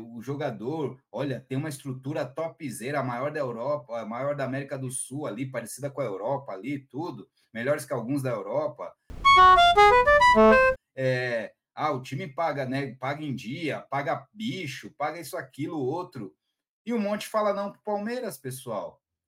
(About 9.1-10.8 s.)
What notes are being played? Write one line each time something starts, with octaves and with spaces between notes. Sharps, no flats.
C#6
F#4
F5
G#4
B4
D5
B5
A3
C5